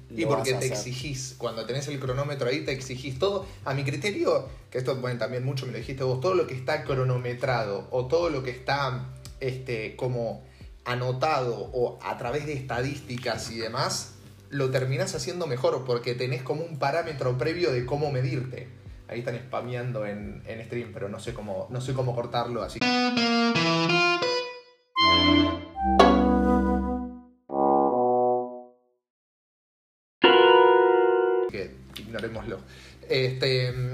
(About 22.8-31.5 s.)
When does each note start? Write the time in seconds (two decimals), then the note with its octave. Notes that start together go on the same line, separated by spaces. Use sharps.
22.82 B3
23.17 A#3
23.55 E3
23.90 F4
24.23 B4
24.96 F2 D4 E4 C6
25.76 C2 G5
25.99 B3 C#4 B4 C#5
27.52 C#2
27.90 B2
30.24 F4 F#4 A#4 B4